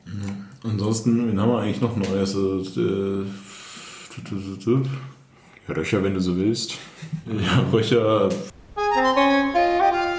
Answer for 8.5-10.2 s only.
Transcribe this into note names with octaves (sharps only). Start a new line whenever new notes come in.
G#4 G#5
A#5
C4
C6
C#4 C6
G#5
F4 D#5 F5
G4 D#5
F4 F5